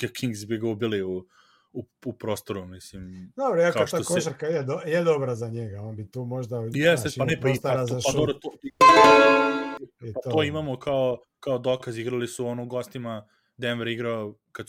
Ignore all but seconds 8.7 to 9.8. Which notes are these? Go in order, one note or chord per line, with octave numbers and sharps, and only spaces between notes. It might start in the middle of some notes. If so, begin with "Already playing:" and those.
C5
E4
A4
C#4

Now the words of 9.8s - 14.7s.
pa to, to imamo kao, kao dokaz, igrali su ono u gostima, Denver igrao, kad